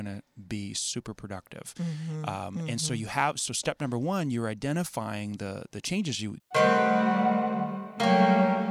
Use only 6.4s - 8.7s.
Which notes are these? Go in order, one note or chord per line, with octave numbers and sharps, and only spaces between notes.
D#3 G3 A3 C4 B4 F#5
F#3 G3 A3 A#3 C#4 C#5 G5